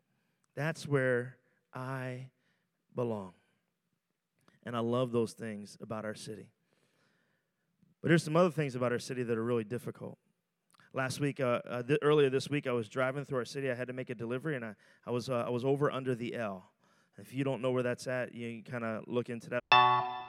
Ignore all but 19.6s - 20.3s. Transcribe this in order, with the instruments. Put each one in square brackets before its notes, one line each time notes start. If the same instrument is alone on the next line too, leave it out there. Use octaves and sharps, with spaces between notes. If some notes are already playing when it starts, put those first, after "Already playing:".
[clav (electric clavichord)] B2 A5